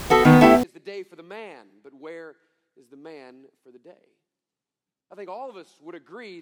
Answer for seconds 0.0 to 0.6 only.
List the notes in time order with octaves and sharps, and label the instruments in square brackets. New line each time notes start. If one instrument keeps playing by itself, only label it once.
[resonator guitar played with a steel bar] B3 F#4 A4
[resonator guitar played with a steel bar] D#3 [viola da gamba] B3
[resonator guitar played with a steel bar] A3 E4 G4